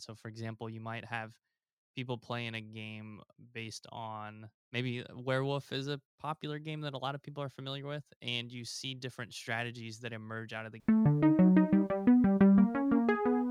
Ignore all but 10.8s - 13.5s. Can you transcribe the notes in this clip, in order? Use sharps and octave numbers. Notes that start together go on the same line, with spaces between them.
A3
D3
D#4
F#3
D#4
G3
G3
B3
G3
G3
A#3
C#4
A#3
G#4
B3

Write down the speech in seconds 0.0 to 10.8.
So, for example, you might have people playing a game based on maybe Werewolf is a popular game that a lot of people are familiar with, and you see different strategies that emerge out of the